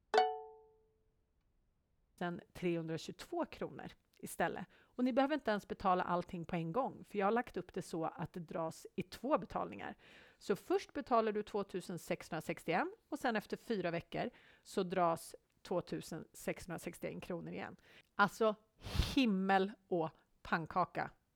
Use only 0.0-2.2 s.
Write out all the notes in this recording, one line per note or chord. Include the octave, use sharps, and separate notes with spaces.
A4 F#5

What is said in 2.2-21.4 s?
322 kronor istället. Och ni behöver inte ens betala allting på en gång, för jag har lagt upp det så att det dras i två betalningar. Så först betalar du 2 661 och sen efter fyra veckor så dras 2 661 kronor igen. Alltså himmel och pannkaka.